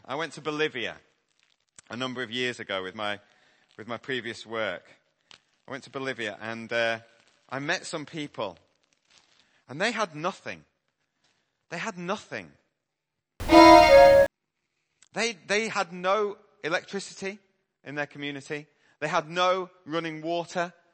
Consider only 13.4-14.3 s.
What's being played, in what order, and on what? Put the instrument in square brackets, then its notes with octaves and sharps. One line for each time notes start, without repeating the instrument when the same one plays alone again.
[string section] D#4 F5 [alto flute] E4
[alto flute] C#5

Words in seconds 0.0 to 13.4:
I went to Bolivia a number of years ago with my, with my previous work. I went to Bolivia and uh, I met some people and they had nothing. They had nothing.